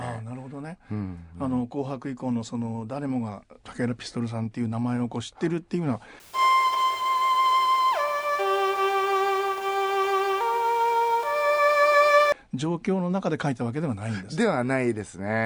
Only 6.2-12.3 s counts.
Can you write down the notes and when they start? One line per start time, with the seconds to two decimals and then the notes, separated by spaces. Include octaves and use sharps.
6.36 C6
6.76 C6
7.97 D5
8.39 G4
8.79 G4
9.60 G4
10.41 A#4
11.23 D5